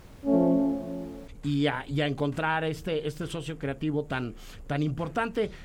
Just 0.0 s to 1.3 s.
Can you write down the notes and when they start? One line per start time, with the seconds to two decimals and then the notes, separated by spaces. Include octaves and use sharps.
0.24 F3 A3 C#4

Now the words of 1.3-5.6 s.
Y a, encontrar este, este socio creativo tan, tan importante.